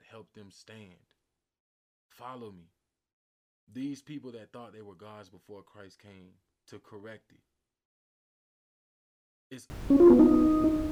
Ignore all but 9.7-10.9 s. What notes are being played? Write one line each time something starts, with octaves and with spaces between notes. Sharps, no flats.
C#4
F4
B3
D#4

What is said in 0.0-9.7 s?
helped them stand. Follow me. These people that thought they were gods before Christ came to correct it. It's